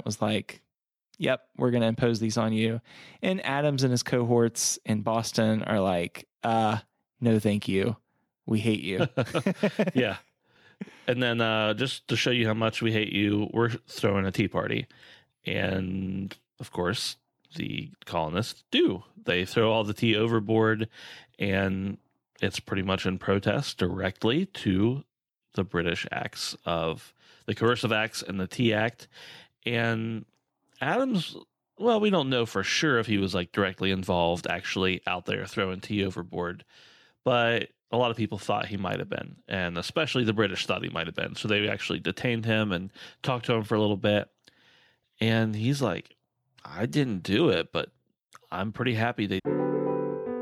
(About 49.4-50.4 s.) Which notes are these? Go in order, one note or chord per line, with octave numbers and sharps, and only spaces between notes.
D3 F#3 B3 A4 C5
G4 B4
A4 C5
G4 B4
B3